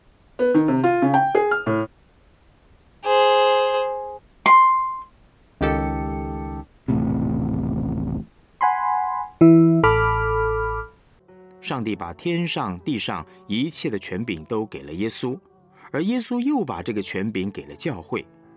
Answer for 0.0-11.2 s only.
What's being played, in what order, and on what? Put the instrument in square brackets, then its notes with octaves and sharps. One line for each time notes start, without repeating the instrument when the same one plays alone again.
[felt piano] B3
D#3
C3
F4
C#3
G5
G#4
F6
A2
[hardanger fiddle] G#4 C5
[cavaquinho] C6
[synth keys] C#2 D#3 G4 A4 C#7
[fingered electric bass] D#1 A1 A2 C3
[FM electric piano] F#5 G#5 B5 C6
E3 E4 E5
A1 A4 B5 D6 F6